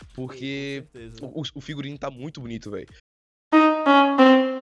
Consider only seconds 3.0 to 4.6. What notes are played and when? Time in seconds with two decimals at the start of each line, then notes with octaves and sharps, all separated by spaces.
3.52 D#4
3.87 C#4
4.19 C4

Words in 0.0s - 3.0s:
Porque certeza. o, o figurino tá muito bonito, velho.